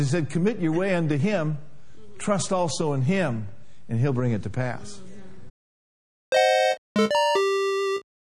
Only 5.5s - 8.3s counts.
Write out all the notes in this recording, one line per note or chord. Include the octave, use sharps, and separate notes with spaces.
C5 D#5 F#5
G#3 A4
D5 A#5
G4